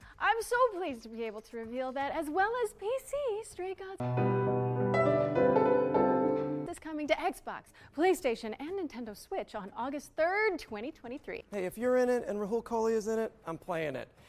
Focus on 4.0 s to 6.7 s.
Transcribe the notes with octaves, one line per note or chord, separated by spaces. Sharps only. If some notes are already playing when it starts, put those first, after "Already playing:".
Already playing: B2
G3 B3 B4
B2
G3 B3
E5
D3 D5
G3 C4 F4 B4
A4
D3 B4
G3 C4 F4 A4
D3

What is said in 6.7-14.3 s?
is coming to Xbox, PlayStation, and Nintendo Switch on August 3rd, 2023. Hey, if you're in it and Rahul Kohli is in it, I'm playing it.